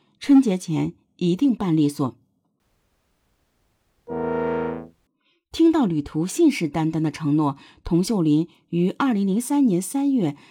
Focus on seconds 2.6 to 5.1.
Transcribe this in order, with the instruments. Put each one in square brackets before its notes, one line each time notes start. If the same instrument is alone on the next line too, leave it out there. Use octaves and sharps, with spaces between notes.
[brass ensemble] E2 A2 B3 [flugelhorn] A#4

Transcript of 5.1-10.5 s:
听到旅途信誓旦旦的承诺，童秀林于二零零三年三月